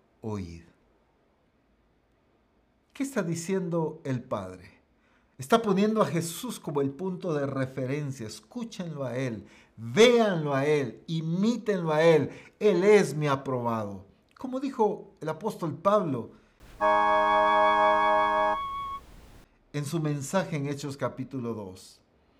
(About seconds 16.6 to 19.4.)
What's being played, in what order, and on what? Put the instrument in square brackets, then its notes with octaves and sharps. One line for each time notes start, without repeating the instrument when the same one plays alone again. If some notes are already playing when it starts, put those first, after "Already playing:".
[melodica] G#3 D#4 G#5 [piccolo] C#6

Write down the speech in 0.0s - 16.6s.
oíd. ¿Qué está diciendo el Padre? Está poniendo a Jesús como el punto de referencia. Escúchenlo a Él, véanlo a Él, imítenlo a Él. Él es mi aprobado. Como dijo el apóstol Pablo